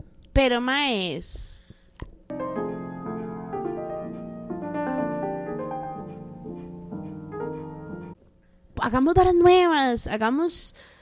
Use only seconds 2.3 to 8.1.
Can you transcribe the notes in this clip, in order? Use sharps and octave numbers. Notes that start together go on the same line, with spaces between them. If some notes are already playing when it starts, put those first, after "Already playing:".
Already playing: C2 C3 F3 D#4 D5
C5
D2 C3 F3 G#4
D2 C3 F3
D#2 D3 F3 G4
F4
D#5
D#5
C2 A#2 F3
G2 F3 F4
D4
D4
C4
D#2 D3 F3 D4
G4
D#2 D#3 G#4
C5
G5
G5
G2 D3 F3
F2 D3 F3
G2 D#3
G#4
F2 D#3 A#4
G2 F3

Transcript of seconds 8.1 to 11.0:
hagamos varas nuevas, hagamos,